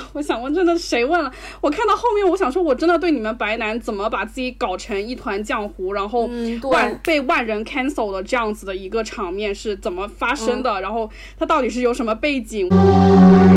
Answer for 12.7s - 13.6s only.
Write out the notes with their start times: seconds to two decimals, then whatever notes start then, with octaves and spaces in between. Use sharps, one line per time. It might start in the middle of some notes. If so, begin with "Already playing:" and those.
Already playing: F#2 F#3 G4
12.84 F#4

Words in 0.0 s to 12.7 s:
我想问，真的谁问了？我看到后面，我想说，我真的对你们白男怎么把自己搞成一团浆糊，然后 万被万人 cancel 的这样子的一个场面是怎么发生的？然后他到底是有什么背景？